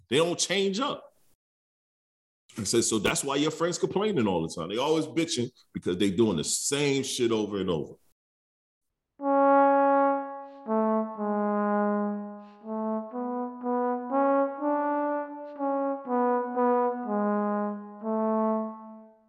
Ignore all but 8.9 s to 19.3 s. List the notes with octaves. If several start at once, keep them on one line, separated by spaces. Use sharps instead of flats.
C#4
A3
G#3
A3
B3
B3
C#4
D4
C#4
B3
B3
G#3
A3